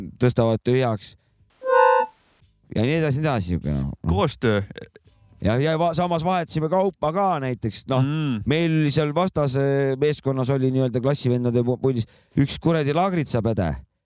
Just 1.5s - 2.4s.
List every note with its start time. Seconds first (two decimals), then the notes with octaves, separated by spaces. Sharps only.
1.64 C5
1.68 B4
1.73 A#5
1.77 A5